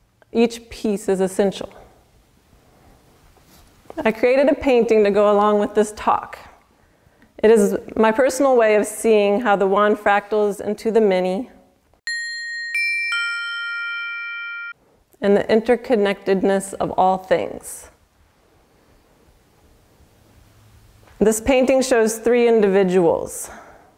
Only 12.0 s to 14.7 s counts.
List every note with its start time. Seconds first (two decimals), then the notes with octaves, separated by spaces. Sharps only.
12.07 A#6
12.75 D7
13.12 F6